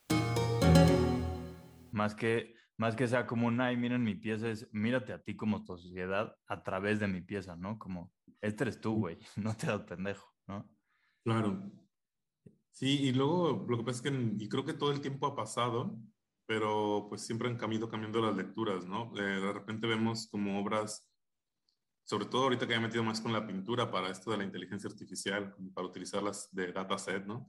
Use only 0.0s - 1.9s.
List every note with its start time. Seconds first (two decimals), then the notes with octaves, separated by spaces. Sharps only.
0.10 A#2 D#4
0.36 A#4
0.62 E2 B2 C#4
0.75 C#4
0.88 F#3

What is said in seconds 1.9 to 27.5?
más que más que sea como un, ay, miren mi pieza, es mírate a ti como tu sociedad a través de mi pieza, ¿no? Como, este eres tú, güey, no te das pendejo, ¿no? Claro. Sí, y luego lo que pasa es que, y creo que todo el tiempo ha pasado, pero pues siempre han cambiado cambiando las lecturas, ¿no? Eh, de repente vemos como obras, sobre todo ahorita que he metido más con la pintura para esto de la inteligencia artificial, para utilizarlas de dataset, ¿no?